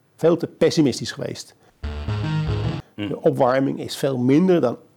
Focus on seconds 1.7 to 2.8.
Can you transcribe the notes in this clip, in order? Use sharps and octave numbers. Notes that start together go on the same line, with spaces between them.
D2
G#2
D#3
C#2 G#2
D2 B2 D3 E3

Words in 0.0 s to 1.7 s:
veel te pessimistisch geweest.